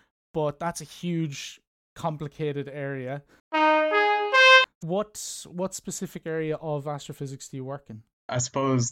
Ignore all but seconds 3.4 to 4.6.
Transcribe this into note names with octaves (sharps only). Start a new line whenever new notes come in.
D#4
G#4
C5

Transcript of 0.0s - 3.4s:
but that's a huge, complicated area.